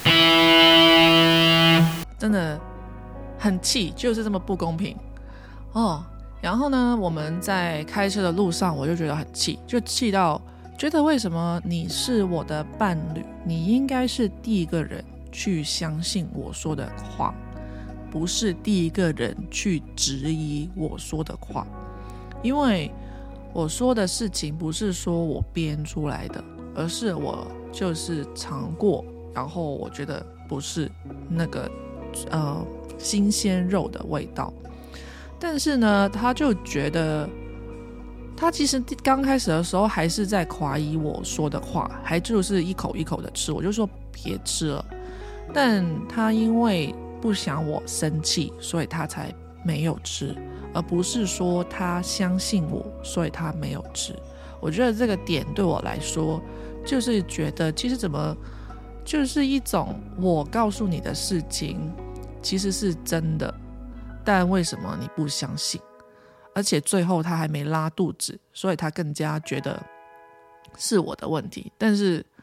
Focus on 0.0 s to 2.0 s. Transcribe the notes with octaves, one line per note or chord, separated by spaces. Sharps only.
E3 E4